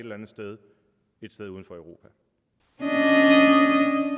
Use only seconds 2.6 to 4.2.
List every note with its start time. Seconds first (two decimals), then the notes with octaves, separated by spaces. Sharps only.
2.83 C#4 D4 D#5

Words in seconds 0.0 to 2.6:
eller andet sted, et sted uden for Europa.